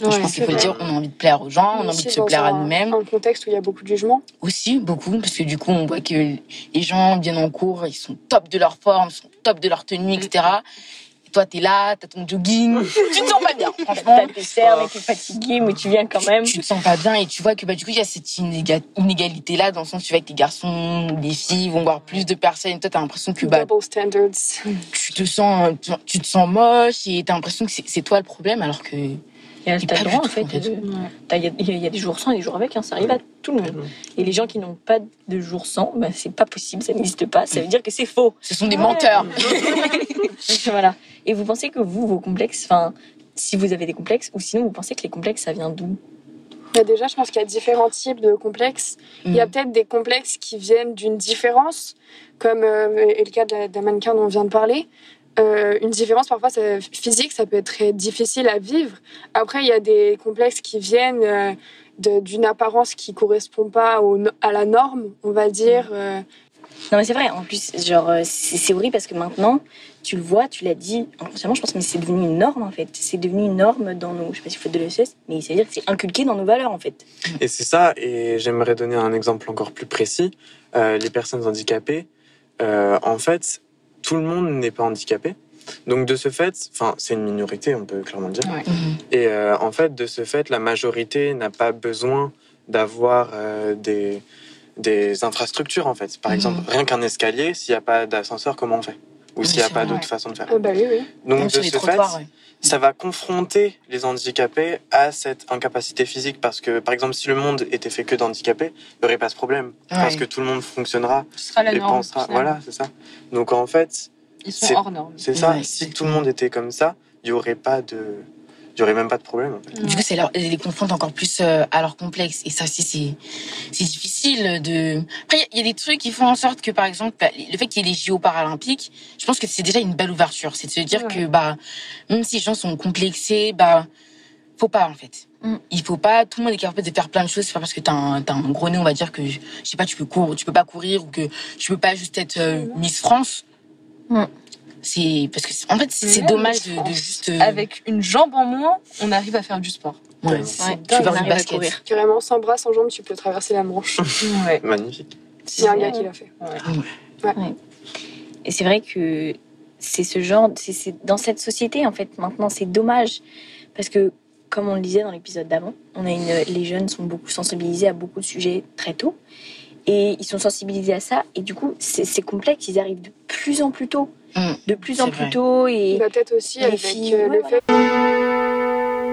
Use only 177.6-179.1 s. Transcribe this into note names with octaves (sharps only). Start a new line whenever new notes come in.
B3 A4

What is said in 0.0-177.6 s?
je pense qu'il faut dire, on a envie de plaire aux gens, on a envie de se plaire à nous-mêmes. Un contexte où il y a beaucoup de jugements. Aussi, beaucoup, parce que du coup, on voit que les gens viennent en cours, ils sont top de leur forme, ils sont top de leur tenue, etc. Et toi, t'es là, t'as ton jogging, tu te sens pas bien, franchement. T'as tes cernes et t'es fatigué, mais tu viens quand même. Tu te sens pas bien et tu vois que bah, du coup, il y a cette inéga- inégalité-là, dans le sens où tu vas avec les garçons, les filles vont voir plus de personnes, et toi, t'as l'impression que bah, Double standards. tu te sens tu, te sens moche et t'as l'impression que c'est toi le problème alors que t'as le droit, en fait. Il y, a- y y des jours sans et des jours avec, hein, ça arrive à tout le monde. Et les gens qui n'ont pas de jours sans, bah, c'est pas possible, ça n'existe pas. Ça veut dire que c'est faux. ce sont des menteurs. voilà. Et vous pensez que vous, vos complexes, enfin, si vous avez des complexes, ou sinon vous pensez que les complexes, ça vient d'où? Mais déjà, je pense qu'il y a différents types de complexes. Il y a Mm. peut-être des complexes qui viennent d'une différence, comme euh, est le cas de la, de la mannequin dont on vient de parler. Euh, une différence parfois ça- physique, ça peut être très difficile à vivre. Après, il y a des complexes qui viennent euh, d'une apparence qui correspond pas au à la norme, on va dire. euh, Non, mais c'est vrai. En plus, genre, euh, c'est horrible parce que maintenant, tu le vois, tu l'as dit inconsciemment, je pense, mais c'est devenu une norme en fait. C'est devenu une norme dans nos. Je sais pas si vous faites de l'ESS, mais c'est-à-dire que c'est inculqué dans nos valeurs en fait. Et c'est ça, et j'aimerais donner un exemple encore plus précis. Euh, les personnes handicapées, euh, en fait, tout le monde n'est pas handicapé. Donc de ce fait, enfin c'est une minorité, on peut clairement dire. Ouais. Mhm. Et euh, en fait, de ce fait, la majorité n'a pas besoin d'avoir euh, des, des infrastructures, en fait. Par Mhm. exemple, rien qu'un escalier, s'il n'y a pas d'ascenseur, comment on fait? Ou s'il n'y a pas d'autre ouais. façon de faire. Ah bah oui, oui. Donc Même de ce fait, ouais. ça va confronter les handicapés à cette incapacité physique. Parce que, par exemple, si le monde était fait que d'handicapés, il n'y aurait pas ce problème. Parce que tout le monde fonctionnera Ce sera la et norme. pensera. Voilà, c'est ça. Donc en fait, Ils sont c'est- hors norme. c'est ça. Ouais, si tout le monde était comme ça, il n'y aurait pas de. Il y aurait même pas de problème. En fait. Du coup, c'est leur- les confronte encore plus euh, à leur complexe. Et ça aussi, c'est c'est difficile de. Après, il y a des trucs qui font en sorte que, par exemple, bah, le fait qu'il y ait les JO paralympiques, je pense que c'est déjà une belle ouverture. C'est de se dire Ouais. que, bah, même si les gens sont complexés, bah, faut pas, en fait. Mm. Il faut pas. Tout le monde est capable de faire plein de choses. C'est pas parce que t'as un, t'as un gros nez, on va dire que, je sais pas, tu peux courir, tu peux pas courir ou que tu peux pas juste être euh, Miss France. Mm. C'est parce que, c'est- en fait, c'est c'est dommage de, juste. euh, Avec une jambe en moins, on arrive à faire du sport. ouais, C'est Ouais, tu faire du à basket. courir. Carrément, sans bras, sans jambes, tu peux traverser la Manche. Ouais. Magnifique. Il y a un gars qui l'a fait. Et c'est vrai que c'est ce genre, c'est- c'est dans cette société en fait. Maintenant, c'est dommage parce que, comme on le disait dans l'épisode d'avant, on a une, les jeunes sont beaucoup sensibilisés à beaucoup de sujets très tôt, et ils sont sensibilisés à ça. Et du coup, c'est c'est complexe. Ils arrivent de plus en plus tôt. De plus en vrai. plus tôt, et Bah, peut-être aussi avec filles, euh, ouais, le voilà.